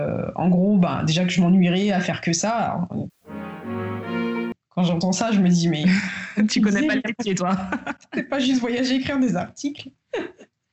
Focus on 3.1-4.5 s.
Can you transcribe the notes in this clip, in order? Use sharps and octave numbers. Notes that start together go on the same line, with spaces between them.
F2 D#3 G#3 C#4
G#2 F#3 A#3 C#4
F3 A#3 F4 A#4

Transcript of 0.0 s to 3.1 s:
en gros, bah, déjà que je m'ennuierais à faire que ça